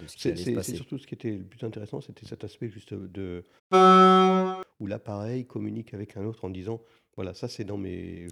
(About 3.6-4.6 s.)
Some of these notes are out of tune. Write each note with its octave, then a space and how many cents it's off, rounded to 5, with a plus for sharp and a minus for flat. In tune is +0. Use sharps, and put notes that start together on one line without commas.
F#3 +20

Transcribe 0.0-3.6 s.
C'est surtout ce qui était le plus intéressant, c'était cet aspect juste de